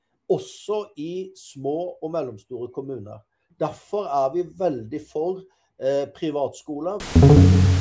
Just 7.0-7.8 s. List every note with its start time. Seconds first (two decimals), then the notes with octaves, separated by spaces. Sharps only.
7.16 E2
7.23 C#3
7.30 D3
7.36 F#2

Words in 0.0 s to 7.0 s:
Også i små og mellomstore kommuner. Derfor er vi veldig for eh, privatskoler.